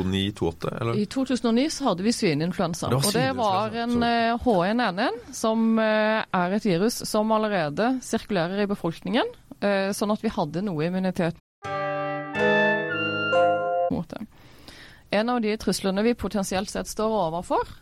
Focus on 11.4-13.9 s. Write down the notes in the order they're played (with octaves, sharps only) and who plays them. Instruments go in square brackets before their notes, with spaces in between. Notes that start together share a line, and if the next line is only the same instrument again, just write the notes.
[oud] D3 [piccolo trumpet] G4
[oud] D#3 E3 [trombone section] G#3 [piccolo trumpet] A5
[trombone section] G#2 [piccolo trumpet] F6
[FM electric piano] C5 F5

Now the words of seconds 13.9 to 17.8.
mot det. En av de truslene vi potensielt sett står overfor,